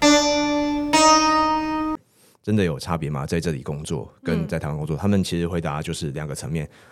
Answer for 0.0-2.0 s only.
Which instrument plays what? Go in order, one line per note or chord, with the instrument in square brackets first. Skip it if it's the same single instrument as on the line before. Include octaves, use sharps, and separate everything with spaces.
[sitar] D4
D#4